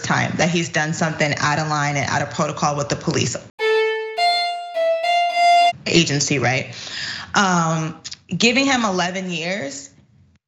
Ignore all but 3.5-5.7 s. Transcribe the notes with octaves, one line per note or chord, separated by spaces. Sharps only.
A4
F5
E5
F5
F5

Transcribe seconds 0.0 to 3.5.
time that he's done something out of line and out of protocol with the police